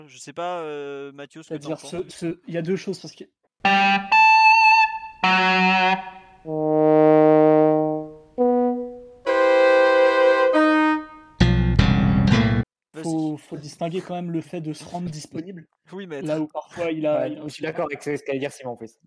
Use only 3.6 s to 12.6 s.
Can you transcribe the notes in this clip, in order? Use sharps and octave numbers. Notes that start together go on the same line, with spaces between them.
G3
A5
F#3
D#3
B3
E4 G4 B4 C5
D#4
B1 F3
E1 C2 G2 C#3
B1 A2 A3 A#3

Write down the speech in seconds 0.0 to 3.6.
Je sais pas, euh, Mathieu, ce que Il y a deux choses parce qu'il